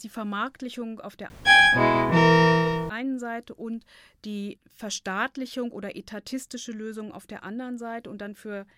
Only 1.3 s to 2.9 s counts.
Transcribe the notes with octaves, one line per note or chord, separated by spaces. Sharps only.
G5 G#5 G#6
B2 G#3 E4
E3 A#4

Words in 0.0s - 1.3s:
die Vermarktlichung auf der